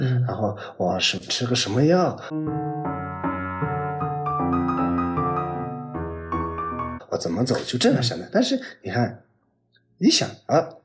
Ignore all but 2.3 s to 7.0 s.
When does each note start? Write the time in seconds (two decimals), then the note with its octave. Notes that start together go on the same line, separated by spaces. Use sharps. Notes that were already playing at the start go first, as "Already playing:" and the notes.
Already playing: D#3
2.47 D3
2.85 F#2
3.24 F#2
3.62 D3
4.00 D3 D#6
4.26 D6
4.39 F2
4.53 D#6
4.68 D#6
4.77 F2 E6
4.98 D#6
5.17 D3 D6
5.36 D#6
5.55 B2
5.94 E2
6.32 E2 C#6
6.58 D6
6.71 B2
6.79 C#6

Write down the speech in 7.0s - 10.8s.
我怎么走？就这样想的。但是你看，一想啊，